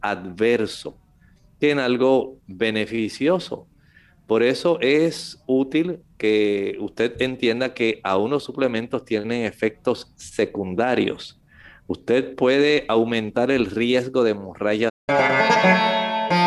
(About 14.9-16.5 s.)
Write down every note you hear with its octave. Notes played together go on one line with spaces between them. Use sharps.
C#3
C3
C3
A3
A#3
A3
F#3
A3
F3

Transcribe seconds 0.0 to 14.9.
adverso que en algo beneficioso. Por eso es útil que usted entienda que a unos suplementos tienen efectos secundarios Usted puede aumentar el riesgo de hemorragia